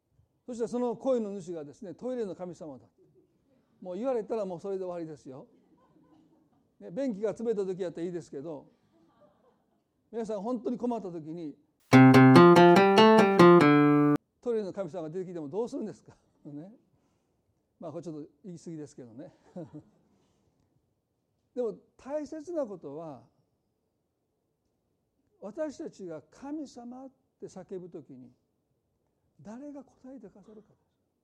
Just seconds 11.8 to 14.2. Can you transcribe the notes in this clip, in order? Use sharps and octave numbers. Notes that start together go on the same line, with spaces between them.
C3
C3
F3
F3
G3
A3
G3
F3
D3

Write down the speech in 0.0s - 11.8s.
そしたらその声の主がですねトイレの神様だもう言われたらもうそれで終わりですよ。ね、便器が詰めた時やったらいいですけど皆さん本当に困った時に